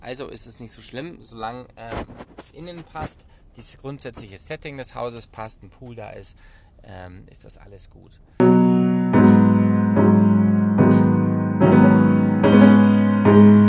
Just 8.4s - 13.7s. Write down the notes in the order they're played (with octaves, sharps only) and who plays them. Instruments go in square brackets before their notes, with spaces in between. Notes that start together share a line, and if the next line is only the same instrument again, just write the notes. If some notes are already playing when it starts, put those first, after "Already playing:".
Already playing: [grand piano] B2 F#3
G#2 F#3 B3
G#2 F#3 C#4
G#2 D#3 F#3 B3
G#2 D#3 F#3 C#4
B3
C#4
G#2 G#3 C#4
B3
C#4
G#2 G#3